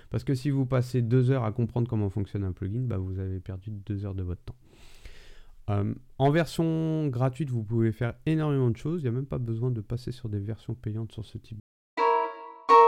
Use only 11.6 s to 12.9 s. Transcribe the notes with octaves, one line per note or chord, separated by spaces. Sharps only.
E4 A#4 C#5
A#4 E5 A#5 C#6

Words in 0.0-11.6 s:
Parce que si vous passez deux heures à comprendre comment fonctionne un plugin, bah vous avez perdu deux heures de votre temps. Euh, en version gratuite, vous pouvez faire énormément de choses. Il n'y a même pas besoin de passer sur des versions payantes sur ce type